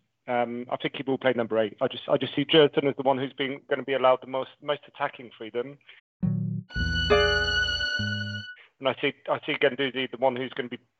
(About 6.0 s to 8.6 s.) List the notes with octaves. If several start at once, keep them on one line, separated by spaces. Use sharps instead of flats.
A#2 D#3 F#3
A#1 E2 F#6
G#4 D5 F5
G#2